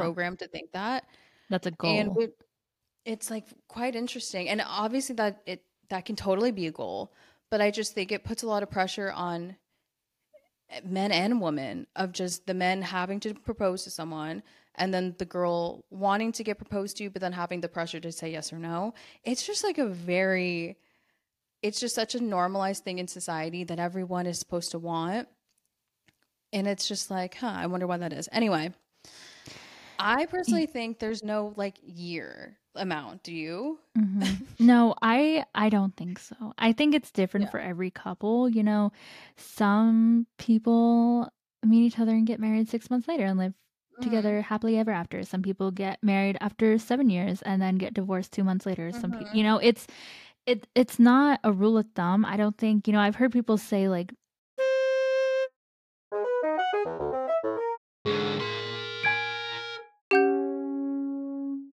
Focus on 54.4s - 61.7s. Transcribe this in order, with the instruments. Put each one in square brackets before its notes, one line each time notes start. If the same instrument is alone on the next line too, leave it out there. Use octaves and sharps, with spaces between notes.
[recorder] C5
[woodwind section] G#3
B4
D#4
F#5
G#4
E2
D2
C4
E5
A2
A#4
[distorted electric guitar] G#2 D3 [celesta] G#4
[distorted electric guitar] A#4 C6
[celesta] G#5 G#6 D7
[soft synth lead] C#4 [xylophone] G4 F#5 G6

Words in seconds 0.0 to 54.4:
programmed to think that. that's a goal. And it, it's like quite interesting. And obviously that it, that can totally be a goal, but I just think it puts a lot of pressure on eh, men and women of just the men having to propose to someone and then the girl wanting to get proposed to but then having the pressure to say yes or no it's just like a very it's just such a normalized thing in society that everyone is supposed to want and it's just like huh i wonder why that is anyway i personally think there's no like year amount do you Mhm. no, I I don't think so. I think it's different Yeah. for every couple. You know, some people meet each other and get married six months later and live Mm-hmm. together happily ever after. Some people get married after seven years and then get divorced two months later. Some people, Mhm. you know, it's it it's not a rule of thumb. I don't think you know. I've heard people say like,